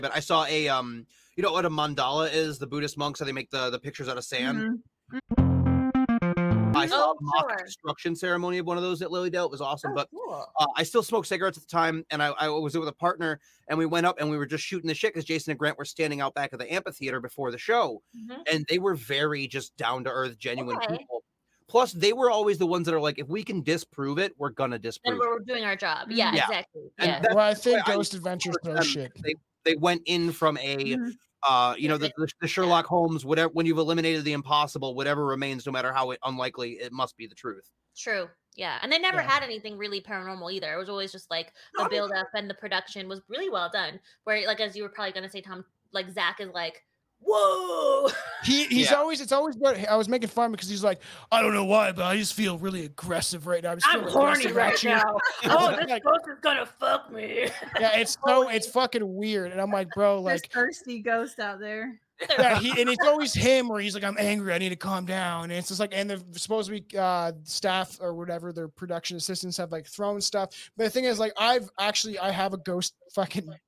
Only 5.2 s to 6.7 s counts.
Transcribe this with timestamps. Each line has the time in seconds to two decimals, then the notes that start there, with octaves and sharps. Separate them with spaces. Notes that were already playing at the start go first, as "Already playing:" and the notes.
5.31 A#3
5.38 F2 C3 C4
5.66 C4
5.95 C4
6.09 A#3
6.22 F3
6.37 F3
6.51 A2